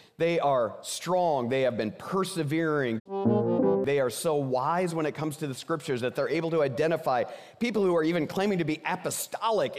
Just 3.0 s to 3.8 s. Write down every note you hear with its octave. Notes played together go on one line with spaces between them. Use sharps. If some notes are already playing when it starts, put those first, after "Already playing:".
G3
A#2 G#3
F3
E3 G3 C4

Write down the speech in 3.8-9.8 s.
They are so wise when it comes to the scriptures that they're able to identify people who are even claiming to be apostolic.